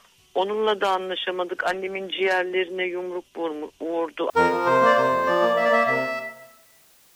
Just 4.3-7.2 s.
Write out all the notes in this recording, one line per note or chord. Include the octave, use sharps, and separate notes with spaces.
F2 A#4
F3
C3 C5
A#3 D5
C3 C5
F2
F3 D5
A#3
A#3 E5
D5
A#3 E5
C3 E5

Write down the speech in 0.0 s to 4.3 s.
Onunla da anlaşamadık. Annemin ciğerlerine yumruk vurdu.